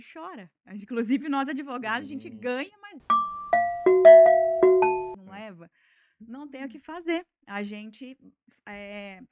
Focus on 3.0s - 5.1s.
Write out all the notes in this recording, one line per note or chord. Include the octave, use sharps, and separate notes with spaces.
D6
F5
F#4
E5
F5
F#4
A5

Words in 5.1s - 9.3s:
não é. leva. Não tem o que fazer. A gente é,